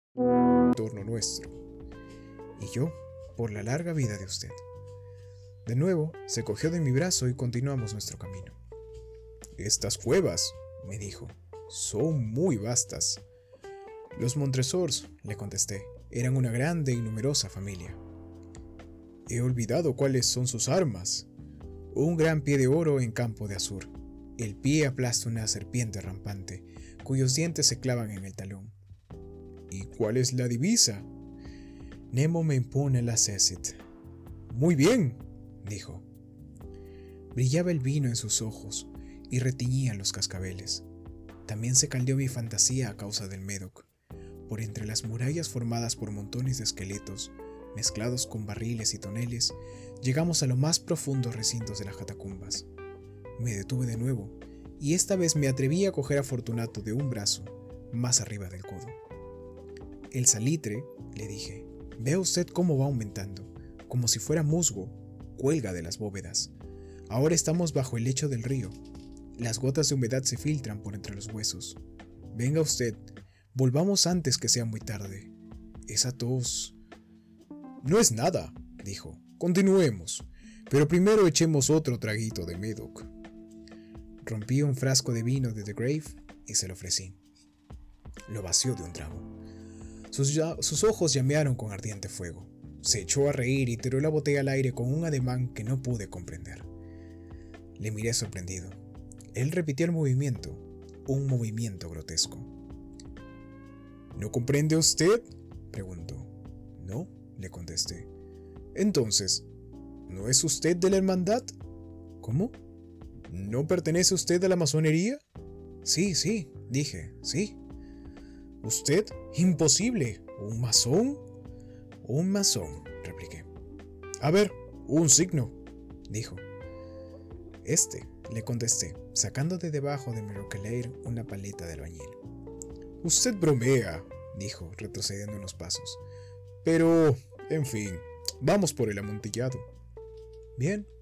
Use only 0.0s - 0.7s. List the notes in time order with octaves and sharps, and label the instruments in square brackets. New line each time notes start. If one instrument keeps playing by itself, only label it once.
[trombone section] E2 B2 B3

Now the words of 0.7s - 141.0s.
torno nuestro. Y yo, por la larga vida de usted. De nuevo, se cogió de mi brazo y continuamos nuestro camino. Estas cuevas, me dijo, son muy vastas. Los Montresors, le contesté, eran una grande y numerosa familia. He olvidado cuáles son sus armas. Un gran pie de oro en campo de azur, el pie aplasta una serpiente rampante, cuyos dientes se clavan en el talón. ¿Y cuál es la divisa? Nemo me impone la Cecit. Muy bien, dijo. Brillaba el vino en sus ojos y retiñía los cascabeles. También se caldeó mi fantasía a causa del Medoc. Por entre las murallas formadas por montones de esqueletos, mezclados con barriles y toneles, llegamos a los más profundos recintos de las catacumbas. Me detuve de nuevo, y esta vez me atreví a coger a Fortunato de un brazo, más arriba del codo. El salitre, le dije, vea usted cómo va aumentando, como si fuera musgo, cuelga de las bóvedas. Ahora estamos bajo el lecho del río. Las gotas de humedad se filtran por entre los huesos. Venga usted, volvamos antes que sea muy tarde. Esa tos... No es nada, dijo. Continuemos. Pero primero echemos otro traguito de Medoc. Rompí un frasco de vino de The Grave y se lo ofrecí. Lo vació de un trago. Sus, ojos llamearon con ardiente fuego. Se echó a reír y tiró la botella al aire con un ademán que no pude comprender. Le miré sorprendido. Él repitió el movimiento, un movimiento grotesco. ¿No comprende usted? preguntó. No, le contesté. Entonces, ¿no es usted de la hermandad? ¿Cómo? ¿No pertenece usted a la masonería? Sí, sí, dije, sí. ¿Usted? Imposible. ¿Un masón? Un masón, repliqué. A ver, un signo, dijo. Este, le contesté, sacando de debajo de mi roquelaire una paleta de albañil. Usted bromea, dijo, retrocediendo unos pasos. Pero, en fin, vamos por el amontillado. Bien,